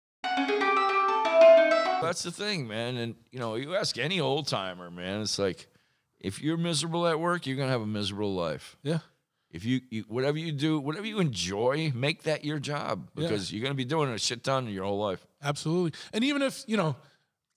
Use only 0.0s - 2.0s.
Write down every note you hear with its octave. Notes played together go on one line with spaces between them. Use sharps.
F#5
C#4
G#4
G4
E6
G4
A4
E4
F4
D#4
E5
F#4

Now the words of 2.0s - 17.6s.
that's the thing, man. And you know, you ask any old timer, man. It's like if you're miserable at work, you're gonna have a miserable life. yeah, If you, you whatever you do, whatever you enjoy, make that your job Yeah. because you're gonna be doing a shit ton your whole life. absolutely. And even if you know,